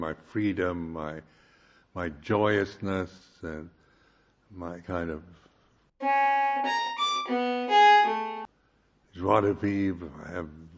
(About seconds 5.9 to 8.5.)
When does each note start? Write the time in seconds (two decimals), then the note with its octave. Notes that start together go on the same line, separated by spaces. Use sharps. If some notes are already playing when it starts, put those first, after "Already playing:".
6.02 C#4
6.66 A#5
6.98 D6
7.28 B3
7.70 G#4
8.06 A3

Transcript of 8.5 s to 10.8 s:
joie de vivre. I have,